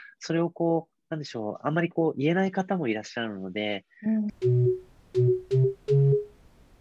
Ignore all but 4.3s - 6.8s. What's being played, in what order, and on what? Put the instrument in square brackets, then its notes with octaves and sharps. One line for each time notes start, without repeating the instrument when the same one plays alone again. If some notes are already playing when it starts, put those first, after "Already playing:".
[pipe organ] B2
B2
C3
C#3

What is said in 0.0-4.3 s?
それをこう、なんでしょう、あんまりこう言えない方もいらっしゃるので、うん。